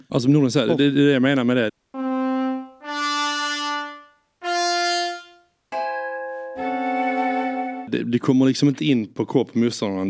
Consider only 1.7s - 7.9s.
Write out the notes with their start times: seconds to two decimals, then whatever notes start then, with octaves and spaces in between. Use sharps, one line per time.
1.95 C4
2.83 D4
4.44 F4
5.72 E4 C5 G#5
6.57 C4 C#4 A4 F#5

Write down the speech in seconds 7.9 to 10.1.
det. Du kommer liksom inte in på kropp på motståndaren.